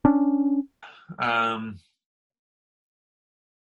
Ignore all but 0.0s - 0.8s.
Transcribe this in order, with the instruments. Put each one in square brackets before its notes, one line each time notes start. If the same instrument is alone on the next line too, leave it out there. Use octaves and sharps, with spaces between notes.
[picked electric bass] C#4 D4